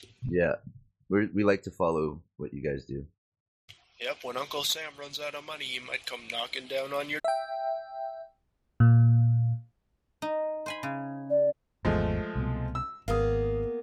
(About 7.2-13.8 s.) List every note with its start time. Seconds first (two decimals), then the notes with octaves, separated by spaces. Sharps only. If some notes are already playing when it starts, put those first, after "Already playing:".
7.24 E5 G5
8.80 A#2
10.22 D#4
10.66 C5 G#5 B5
10.83 C#3
11.29 D5
11.85 G#1 E2 F3 G#3 A3
12.35 C2 B2
12.75 E6
13.08 G#1 A#3 B3 G#4 F5 D#6